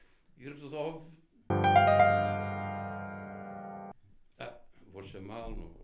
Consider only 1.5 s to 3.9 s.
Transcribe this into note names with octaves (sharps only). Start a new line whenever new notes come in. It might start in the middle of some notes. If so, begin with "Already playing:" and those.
Already playing: G2 D3 F3 G5
G5
F5
D#5
F5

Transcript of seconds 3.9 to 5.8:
Ah, vou chamá-lo,